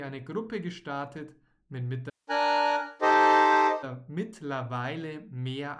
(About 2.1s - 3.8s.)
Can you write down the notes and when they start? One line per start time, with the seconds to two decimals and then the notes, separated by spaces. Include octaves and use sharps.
2.30 D4 A#4 G#5 A#5 F#6
3.02 D#4 G4 A4 C5 D#5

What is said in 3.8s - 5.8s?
mittlerweile mehr